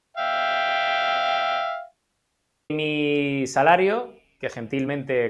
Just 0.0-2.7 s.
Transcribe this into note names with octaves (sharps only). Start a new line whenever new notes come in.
E5 F5 G5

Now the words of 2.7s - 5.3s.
mi salario, que gentilmente